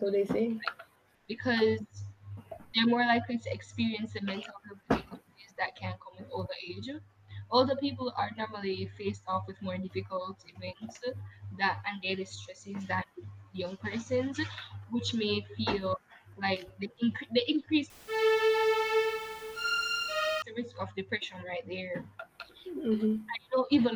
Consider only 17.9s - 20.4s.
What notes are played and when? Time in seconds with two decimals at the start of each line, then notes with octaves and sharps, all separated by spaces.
18.07 A4
19.54 F6
20.07 D#5